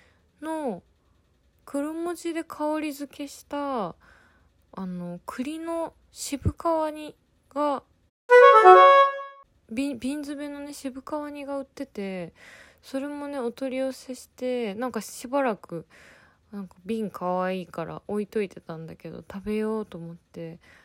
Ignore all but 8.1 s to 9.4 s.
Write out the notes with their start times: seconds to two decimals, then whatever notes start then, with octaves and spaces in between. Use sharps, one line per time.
8.31 B4
8.42 C#5
8.53 A4
8.64 F#4
8.75 C#5